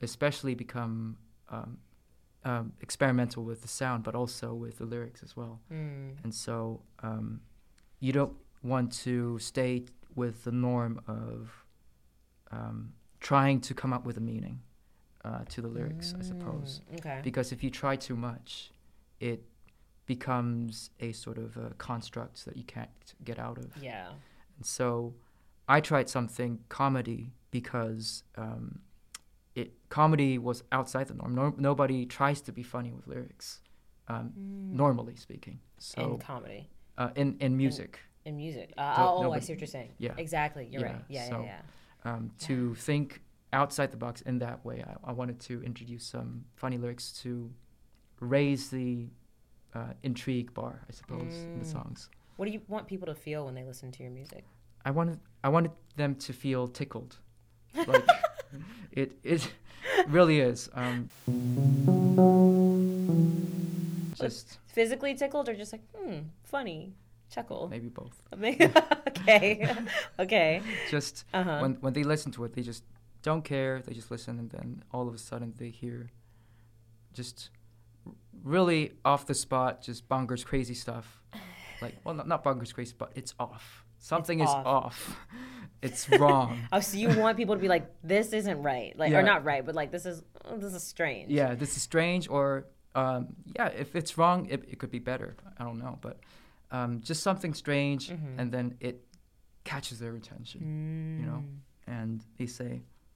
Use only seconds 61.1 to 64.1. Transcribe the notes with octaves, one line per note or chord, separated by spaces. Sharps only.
B2
C#3
F#3
F#3
E3